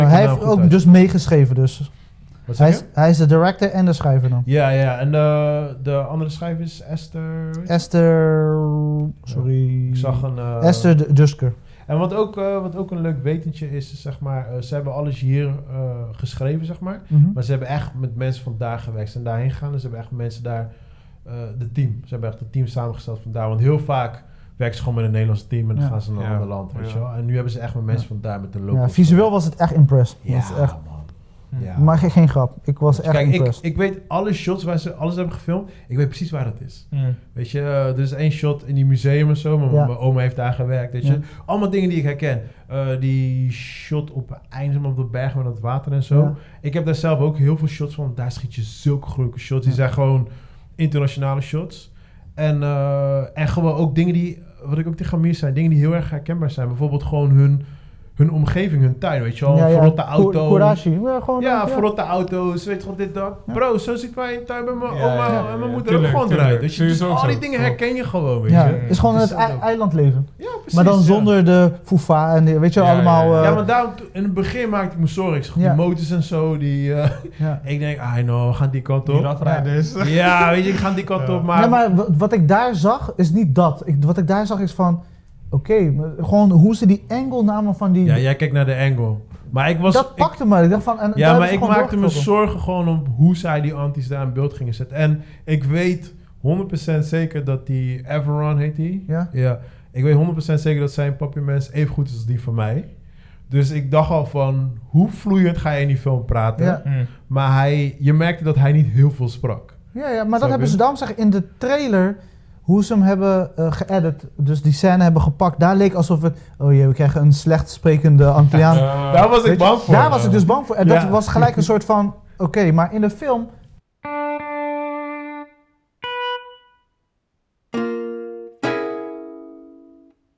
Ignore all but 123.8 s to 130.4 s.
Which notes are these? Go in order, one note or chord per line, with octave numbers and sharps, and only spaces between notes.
D4
D4
B4
A#3 F4
C#4 E4 G#4 A#4 F#5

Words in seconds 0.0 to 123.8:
ik de Hij heeft ook dus meegeschreven, dus. Wat Hij is, hij is de director en de schrijver dan. Ja, ja. En de, de andere schrijver is Esther... Esther... Sorry. Ik zag een... eh, Esther Dusker. En wat ook, eh, wat ook een leuk wetentje is, is zeg maar, eh, ze hebben alles hier eh, geschreven, zeg maar. Mhm. Maar ze hebben echt met mensen van daar gewerkt. Ze zijn daarheen gegaan en ze hebben echt mensen daar, eh de team. Ze hebben echt een team samengesteld van daar. Want heel vaak werken ze gewoon met een Nederlands team en dan Ja. gaan ze naar een Ja. ander land, weet Ja. je wel. En nu hebben ze echt met mensen Ja. van daar, met de Ja, locals. visueel was het echt impressed. Ja, Dat is echt, man. Ja. maar geen, geen grap. Ik was echt Kijk, ik, weet alle shots waar ze alles hebben gefilmd. Ik weet precies waar dat is. Mm. Weet je, eh, er is één shot in die museum en zo. Mijn, Ja. mijn oma heeft daar gewerkt, weet je. Ja. Allemaal dingen die ik herken. Eh, die shot op einde op de berg met het water en zo. Ik heb daar zelf ook heel veel shots van. Daar schiet je zulke grote shots. Die zijn gewoon internationale shots. En, eh, en gewoon ook dingen die, wat ik ook tegen Amir zei, dingen die heel erg herkenbaar zijn. Bijvoorbeeld gewoon hun, hun omgeving, hun tuin, weet je wel. ja, ja. Verrotte auto. Courage. Ja, gewoon, Ja, verrotte auto's, weet je wel, dit, dat. Ja. Bro, zo zit wij in tuin bij mijn Ja, oma ja, ja, en mijn ja. moeder Tuurlijk, ook gewoon eruit. Dus zo al die dingen herken je gewoon, weet Ja, je. het is gewoon Dus het eilandleven. Ja, precies. Maar dan ja. zonder de foefa en die, weet je wel, Ja, allemaal... ja, eh, Ja, maar daarom, in het begin maakte ik me zorgen. Ik zag Ja. die motors en zo, die... eh, ja. ik denk, know, we gaan die kant Die op. radrijders. Ja, weet je, ik ga die kant Ja. op, maar... Ja, maar wa- wat ik daar zag, is niet dat. Ik, wat ik daar zag is van... Oké, gewoon hoe ze die angle namen van die... Ja, jij kijkt naar de angle. Maar ik was... dat ik- pakte me. Ik dacht van... En ja, maar ik maakte me zorgen gewoon om hoe zij die antis daar in beeld gingen zetten. En ik weet 100% zeker dat die Everon heet die. Ja? Ja, ik weet 100% zeker dat zijn papiermens even goed is als die van mij. Dus ik dacht al van, hoe vloeiend ga je in die film praten? Ja. Mm. Maar hij, je merkte dat hij niet heel veel sprak. Ja, ja, maar dat hebben ze daarom zeggen in de trailer... Hoe ze hem hebben eh geëdit, dus die scène hebben gepakt. Daar leek alsof het... Oh jee, we krijgen een slecht sprekende Antilliaan. Ja. Daar was ik bang voor. Daar was ik dus bang voor. En dat Ja. was gelijk een soort van... Oké, maar in de film